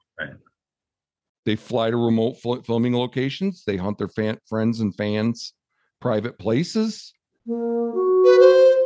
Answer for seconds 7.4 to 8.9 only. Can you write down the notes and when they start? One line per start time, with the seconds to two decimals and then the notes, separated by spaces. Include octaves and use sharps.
7.46 A#3
7.94 F#4
8.25 B4
8.40 C5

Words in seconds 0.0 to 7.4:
Right. They fly to remote fl- filming locations. They hunt their fan- friends and fans private places.